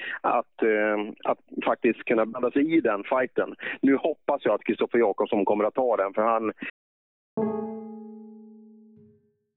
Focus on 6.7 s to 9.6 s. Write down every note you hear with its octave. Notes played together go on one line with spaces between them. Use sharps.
A3 G#4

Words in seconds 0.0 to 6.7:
att, eh, att faktiskt kunna blanda sig i den fighten. Nu hoppas jag att Kristoffer Jakobsson kommer att ta den för han,